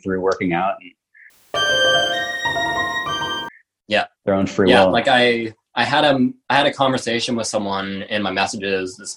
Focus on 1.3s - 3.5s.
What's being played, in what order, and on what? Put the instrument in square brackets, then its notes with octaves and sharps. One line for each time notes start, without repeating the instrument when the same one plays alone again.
[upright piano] D5 [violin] G6
[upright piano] C5
D5
F5
[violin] A#6
[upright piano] A#5
F5
A#5
C6
[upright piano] D6 [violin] G6
[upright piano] A#5